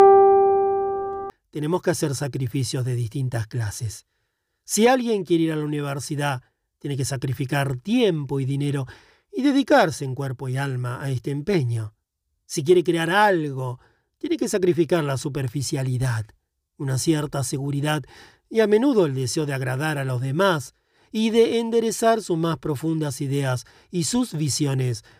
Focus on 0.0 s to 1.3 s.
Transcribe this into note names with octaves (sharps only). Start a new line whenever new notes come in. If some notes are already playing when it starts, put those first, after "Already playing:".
Already playing: G4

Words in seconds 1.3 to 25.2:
tenemos que hacer sacrificios de distintas clases. Si alguien quiere ir a la universidad, tiene que sacrificar tiempo y dinero y dedicarse en cuerpo y alma a este empeño. Si quiere crear algo, tiene que sacrificar la superficialidad, una cierta seguridad y a menudo el deseo de agradar a los demás y de enderezar sus más profundas ideas y sus visiones